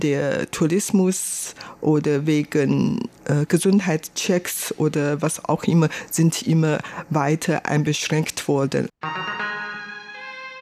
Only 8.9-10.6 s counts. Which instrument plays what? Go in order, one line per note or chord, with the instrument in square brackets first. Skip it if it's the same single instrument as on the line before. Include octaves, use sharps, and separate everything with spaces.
[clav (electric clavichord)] D#3 [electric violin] A#5
[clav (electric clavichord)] F#3
G#3
[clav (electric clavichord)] G#3 [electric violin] G#5
[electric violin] C5